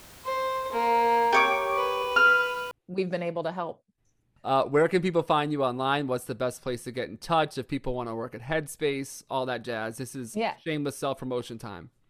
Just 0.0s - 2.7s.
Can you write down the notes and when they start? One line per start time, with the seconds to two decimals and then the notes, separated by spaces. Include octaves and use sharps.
0.25 C5
0.72 A#3
1.33 G4 C#5 D6
1.75 B4
2.16 F6